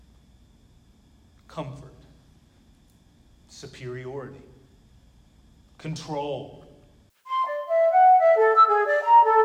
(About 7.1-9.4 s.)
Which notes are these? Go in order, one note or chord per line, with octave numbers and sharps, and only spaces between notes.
C6
D5
E5
F#5
E5
A4
E6
G#4
D5
A#5
A4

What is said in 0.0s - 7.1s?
Comfort, superiority, control,